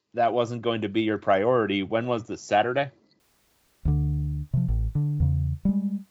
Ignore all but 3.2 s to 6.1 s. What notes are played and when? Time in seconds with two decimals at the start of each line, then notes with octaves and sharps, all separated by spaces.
3.85 D2 D3
4.53 C3 F3
4.68 A1
4.95 D3
5.20 E2 C#3
5.65 G3 G#3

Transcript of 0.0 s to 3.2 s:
that wasn't going to be your priority? When was this Saturday?